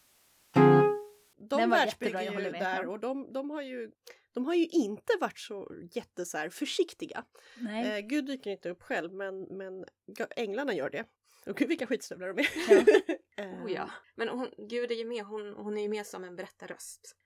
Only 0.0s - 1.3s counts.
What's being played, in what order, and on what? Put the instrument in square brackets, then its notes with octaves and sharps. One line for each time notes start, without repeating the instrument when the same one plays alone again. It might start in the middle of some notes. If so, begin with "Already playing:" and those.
[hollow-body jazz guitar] D3 F3 C4 [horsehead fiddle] G#4